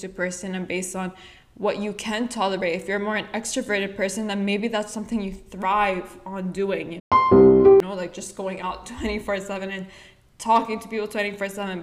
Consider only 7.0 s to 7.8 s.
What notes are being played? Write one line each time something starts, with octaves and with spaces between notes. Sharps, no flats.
C6
C2
G4